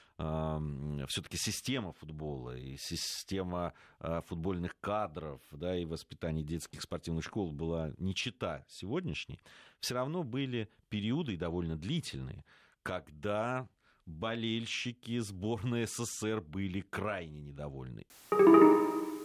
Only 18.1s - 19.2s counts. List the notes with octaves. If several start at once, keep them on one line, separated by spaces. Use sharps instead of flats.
G#4
G4
E4
G#4
D#4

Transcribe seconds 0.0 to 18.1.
все-таки система футбола и система э, футбольных кадров, да, и воспитание детских спортивных школ была не чита сегодняшней, все равно были периоды и довольно длительные, когда болельщики сборной СССР были крайне недовольны.